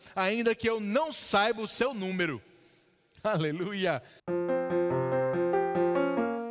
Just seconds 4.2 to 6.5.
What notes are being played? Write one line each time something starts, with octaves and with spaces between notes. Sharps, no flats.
F3
C4
F3
C3
C4
F3
G4
F3
C#4
A#3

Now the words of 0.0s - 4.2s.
ainda que eu não saiba o seu número. Aleluia.